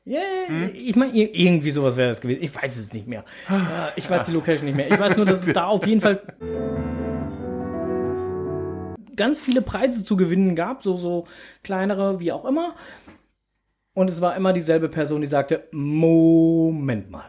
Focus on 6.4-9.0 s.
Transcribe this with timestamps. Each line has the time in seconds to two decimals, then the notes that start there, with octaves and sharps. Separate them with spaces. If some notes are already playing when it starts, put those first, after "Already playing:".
Already playing: E2 A4
6.54 D3 A3 C4
6.76 E2
6.97 D3 A3 C4
7.18 G2
7.39 F#3 B3
7.60 G2 F#4
7.73 E4
7.82 F#3 B3 F#4
8.04 F#2
8.25 D3 F#3
8.45 F#2 E4
8.66 D3 F#3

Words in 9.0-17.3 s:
ganz viele Preise zu gewinnen gab, so, so kleinere, wie auch immer. Und es war immer dieselbe Person, die sagte, Moment mal.